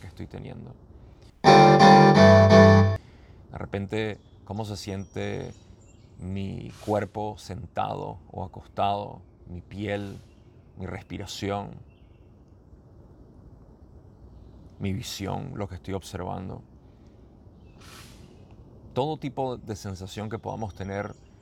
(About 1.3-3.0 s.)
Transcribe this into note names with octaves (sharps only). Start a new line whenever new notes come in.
D#2 D3 G3 C4 F4
D#2 D3 G3 C4 F4
G2 E3 A3
G2 E3 A3